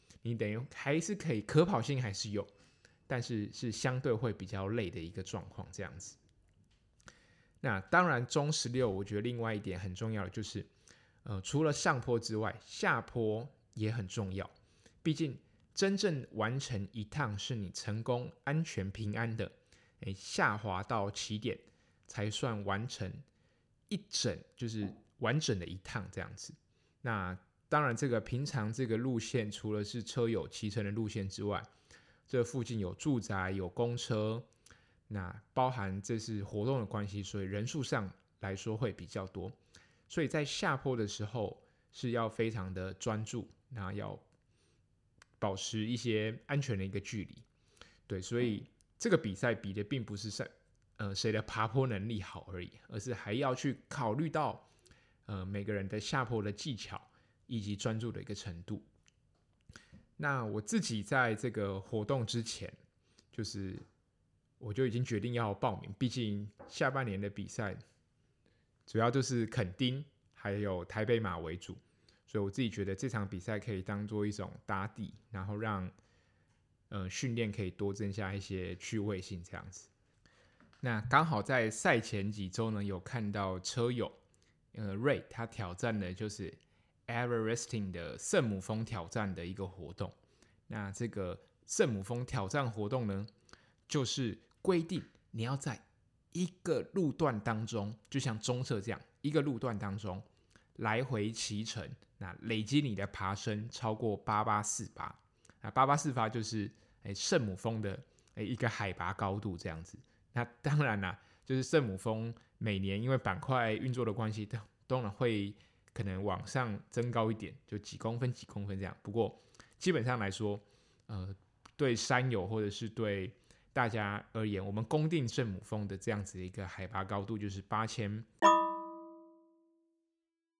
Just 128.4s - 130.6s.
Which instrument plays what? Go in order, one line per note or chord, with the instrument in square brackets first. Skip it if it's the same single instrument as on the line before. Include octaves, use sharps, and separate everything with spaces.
[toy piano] E4 D#5 B5 D6 D#6